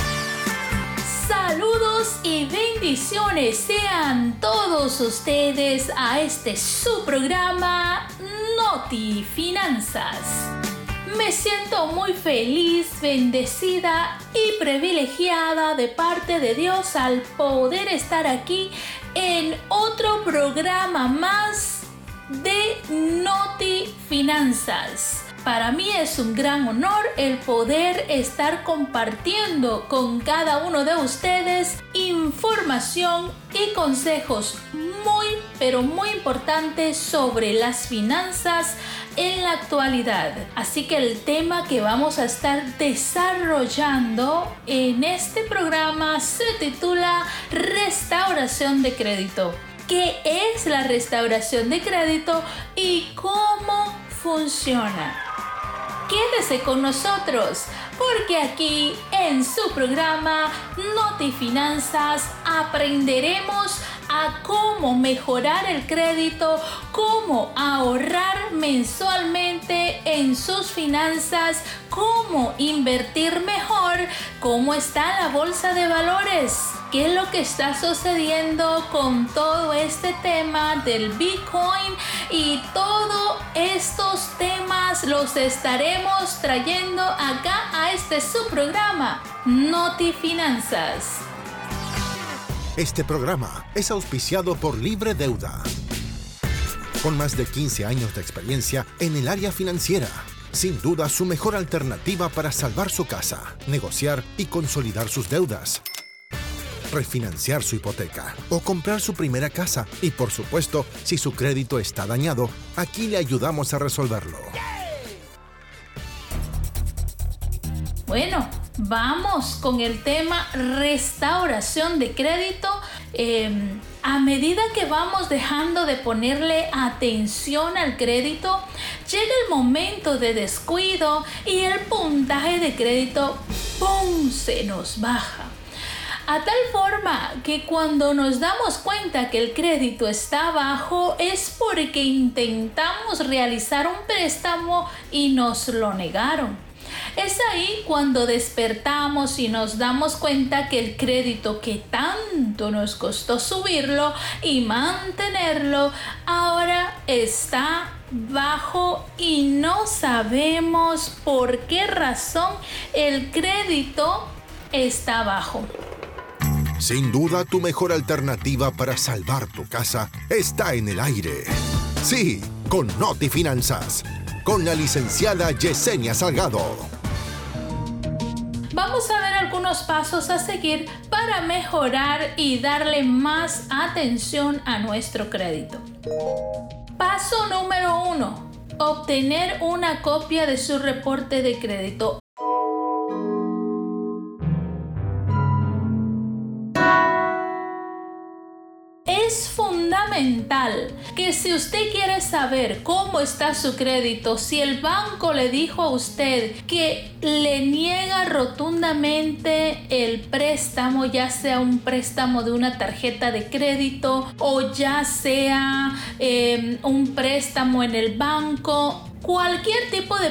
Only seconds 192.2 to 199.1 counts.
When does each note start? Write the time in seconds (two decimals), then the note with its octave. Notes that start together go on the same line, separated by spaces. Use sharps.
192.37 D#4 A4 B4 D#5 F#5 B5
193.08 F#3 A#3 D#4 G#4 C6
194.39 D#2 B2 D#3 F3
194.94 C2 G2 B2
195.27 G2 C#3 G#3 G#4 B5 F6
195.62 C3 D#3 A3
196.75 E4 F#4 E5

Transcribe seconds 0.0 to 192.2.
Saludos y bendiciones sean todos ustedes a este su programa Noti Finanzas. Me siento muy feliz, bendecida y privilegiada de parte de Dios al poder estar aquí en otro programa más de Noti Finanzas. Para mí es un gran honor el poder estar compartiendo con cada uno de ustedes información y consejos muy pero muy importantes sobre las finanzas en la actualidad. Así que el tema que vamos a estar desarrollando en este programa se titula Restauración de crédito. ¿Qué es la restauración de crédito y cómo funciona? Quédese con nosotros, porque aquí en su programa Noti Finanzas aprenderemos a cómo mejorar el crédito, cómo ahorrar mensualmente en sus finanzas, cómo invertir mejor, cómo está la bolsa de valores, qué es lo que está sucediendo con todo este tema del Bitcoin y todos estos temas los estaremos trayendo acá a este su programa Noti Finanzas. Este programa es auspiciado por Libre Deuda. Con más de 15 años de experiencia en el área financiera, sin duda su mejor alternativa para salvar su casa, negociar y consolidar sus deudas, refinanciar su hipoteca o comprar su primera casa. Y por supuesto, si su crédito está dañado, aquí le ayudamos a resolverlo. Bueno, vamos con el tema restauración de crédito. Em, a medida que vamos dejando de ponerle atención al crédito, llega el momento de descuido y el puntaje de crédito ¡pum! se nos baja. A tal forma que cuando nos damos cuenta que el crédito está bajo es porque intentamos realizar un préstamo y nos lo negaron. Es ahí cuando despertamos y nos damos cuenta que el crédito que tanto nos costó subirlo y mantenerlo ahora está bajo y no sabemos por qué razón el crédito está bajo. Sin duda tu mejor alternativa para salvar tu casa está en el aire. Sí, con Noti Finanzas con la licenciada Yesenia Salgado. Vamos a ver algunos pasos a seguir para mejorar y darle más atención a nuestro crédito. Paso número uno obtener una copia de su reporte de crédito.